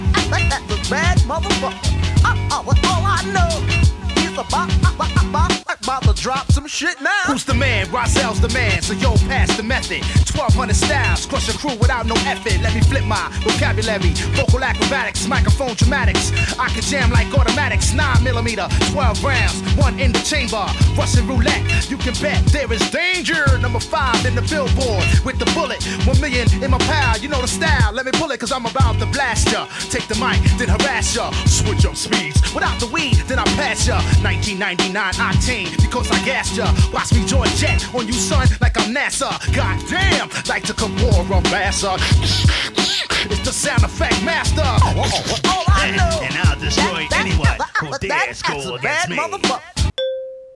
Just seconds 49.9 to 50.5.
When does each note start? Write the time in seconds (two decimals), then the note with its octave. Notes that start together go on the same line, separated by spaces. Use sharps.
49.98 C5